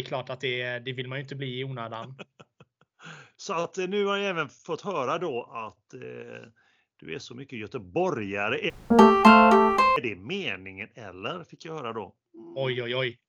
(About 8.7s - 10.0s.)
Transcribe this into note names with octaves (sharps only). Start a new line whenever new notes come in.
A#3
A3 G4
A3 C5 F5
G4
C5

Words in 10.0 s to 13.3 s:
Är det meningen eller? Fick jag höra då. Oj, oj, oj.